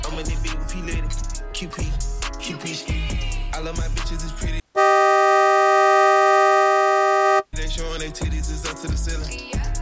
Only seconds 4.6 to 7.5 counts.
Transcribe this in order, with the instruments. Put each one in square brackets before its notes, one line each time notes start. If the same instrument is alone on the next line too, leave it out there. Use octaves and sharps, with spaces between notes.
[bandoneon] G4 D#5